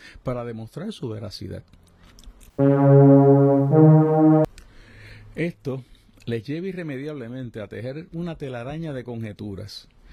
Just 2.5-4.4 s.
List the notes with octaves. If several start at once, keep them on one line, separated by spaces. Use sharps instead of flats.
C#3
D#3